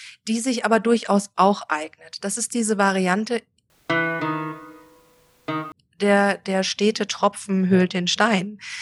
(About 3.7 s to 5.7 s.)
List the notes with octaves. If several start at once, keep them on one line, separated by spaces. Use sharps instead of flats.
E3
D#3
D#3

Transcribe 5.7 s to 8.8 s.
der, der stete Tropfen hüllt den Stein.